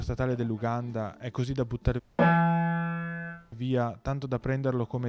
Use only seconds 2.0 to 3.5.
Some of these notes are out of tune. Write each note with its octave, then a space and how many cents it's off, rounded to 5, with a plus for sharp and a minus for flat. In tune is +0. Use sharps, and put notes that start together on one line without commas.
E3 +30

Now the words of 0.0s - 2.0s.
statale dell'Uganda è così da buttar